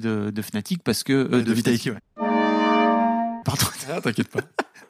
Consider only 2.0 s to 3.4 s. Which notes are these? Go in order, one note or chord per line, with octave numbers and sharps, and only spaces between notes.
G#3 A#3 D#4 D5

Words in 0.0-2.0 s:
de, de Fnatic parce que euh, de Vitality, ouais.